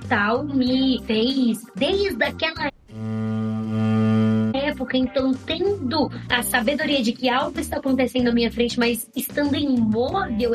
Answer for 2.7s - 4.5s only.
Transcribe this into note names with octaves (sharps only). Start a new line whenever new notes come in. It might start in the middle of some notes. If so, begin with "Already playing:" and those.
A2
A2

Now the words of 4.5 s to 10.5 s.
época, então, tendo a sabedoria de que algo está acontecendo à minha frente, mas estando imóvel,